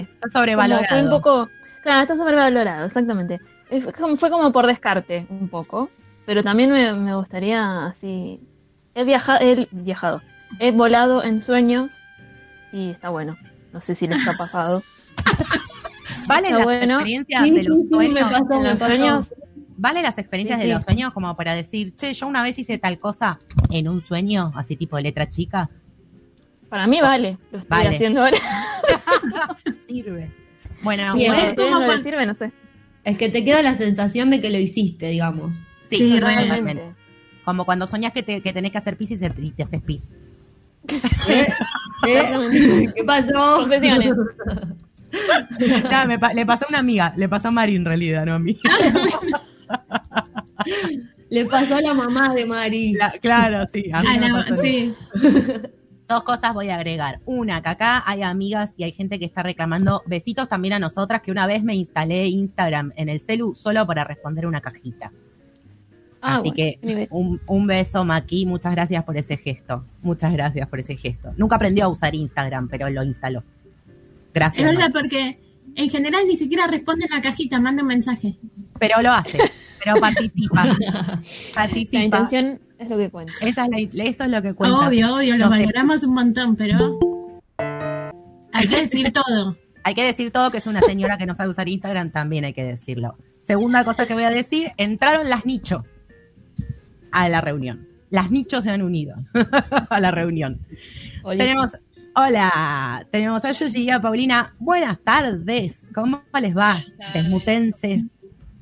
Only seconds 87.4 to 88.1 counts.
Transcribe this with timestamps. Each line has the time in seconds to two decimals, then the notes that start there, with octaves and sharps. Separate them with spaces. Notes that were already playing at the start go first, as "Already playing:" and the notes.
87.59 D3 E5
87.80 D3 D#5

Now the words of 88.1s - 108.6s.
hay que decir todo. Hay que decir todo que es una señora que no sabe usar Instagram, también hay que decirlo. Segunda cosa que voy a decir, entraron las nichos a la reunión. Las nichos se han unido a la reunión. Tenemos, hola, tenemos a Yoshi y a Paulina. Buenas tardes, ¿cómo les va? Desmutenses.